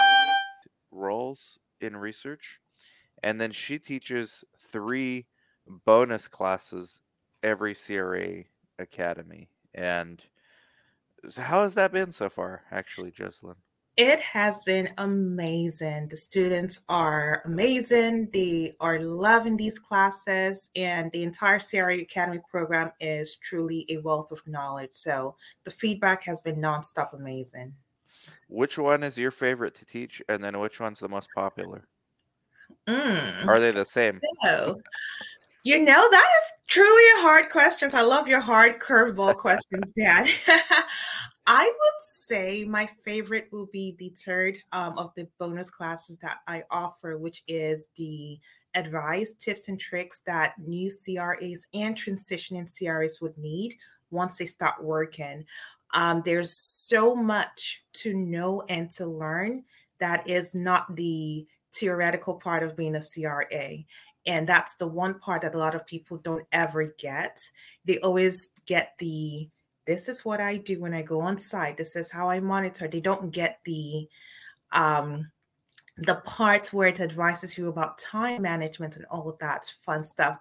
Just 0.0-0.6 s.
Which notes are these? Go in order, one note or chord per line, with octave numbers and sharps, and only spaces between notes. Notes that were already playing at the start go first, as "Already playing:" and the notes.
Already playing: G5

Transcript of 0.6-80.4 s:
roles in research, and then she teaches three bonus classes every CRA Academy. And so how has that been so far, actually, Jocelyn? It has been amazing. The students are amazing. They are loving these classes, and the entire CRA Academy program is truly a wealth of knowledge. So the feedback has been nonstop amazing. Which one is your favorite to teach, and then which one's the most popular? Mm. Are they the same? So, you know, that is truly a hard question. I love your hard curveball questions, Dan. I would say my favorite will be the third um, of the bonus classes that I offer, which is the advice, tips, and tricks that new CRAs and transitioning CRAs would need once they start working. Um, there's so much to know and to learn that is not the theoretical part of being a CRA. And that's the one part that a lot of people don't ever get. They always get the this is what I do when I go on site. This is how I monitor. They don't get the um the part where it advises you about time management and all of that fun stuff